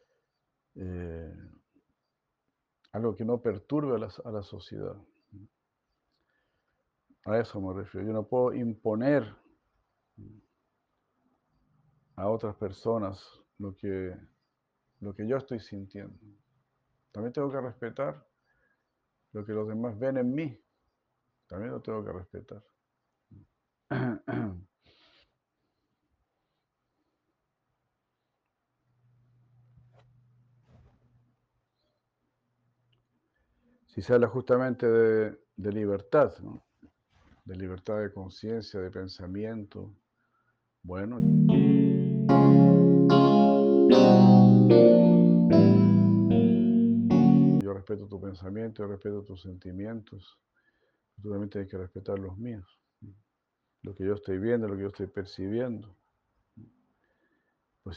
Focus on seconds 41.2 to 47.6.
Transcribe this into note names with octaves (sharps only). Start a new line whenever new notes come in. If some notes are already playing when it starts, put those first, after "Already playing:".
Already playing: D#3 G3 A#3
C#3 F#3 A3
C#3 F3 G#3 C#4 F4
G#3 C#4 F4
B2 G3 C4 D#4 F#4
F3 A#3 D4
A2 E3 G3 B3 E4
A2 F#3 A#3
D3 F#3 A#3 C#4 F#4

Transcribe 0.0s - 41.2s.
eh, algo que no perturbe a la, a la, sociedad. A eso me refiero. Yo no puedo imponer a otras personas lo que, lo que yo estoy sintiendo. También tengo que respetar lo que los demás ven en mí. También lo tengo que respetar. Si se habla justamente de, libertad, de libertad de conciencia, de pensamiento, bueno,